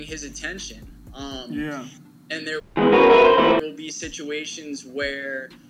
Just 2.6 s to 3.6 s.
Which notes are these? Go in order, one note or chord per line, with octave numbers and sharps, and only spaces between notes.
E3 G#3 B3 E4
C#4 F#4 A#4 B4 C#5
G2 A#4 B4 E5
C5
A#2 E3 A3 E4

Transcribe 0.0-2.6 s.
his attention. Um, Yeah. and there